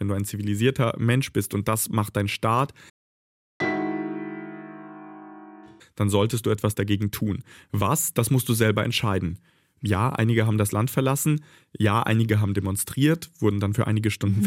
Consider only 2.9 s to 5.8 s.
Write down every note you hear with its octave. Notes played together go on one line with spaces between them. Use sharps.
D#3 G#3 E4 F#4 B6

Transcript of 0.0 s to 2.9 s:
Wenn du ein zivilisierter Mensch bist und das macht dein Staat,